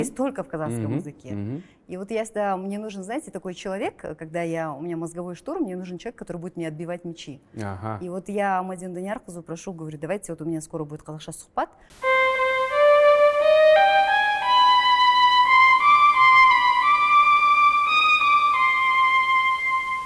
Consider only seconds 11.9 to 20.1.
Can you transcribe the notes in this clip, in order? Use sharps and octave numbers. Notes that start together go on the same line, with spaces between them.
C5
C5
D5
D#5
G5
G#5
B5
C6
D6
C6
B5
D6
D#6
D6
C6